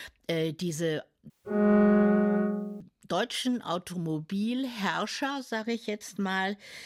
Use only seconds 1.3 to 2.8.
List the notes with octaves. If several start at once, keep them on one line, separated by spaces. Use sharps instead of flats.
F#3 G#3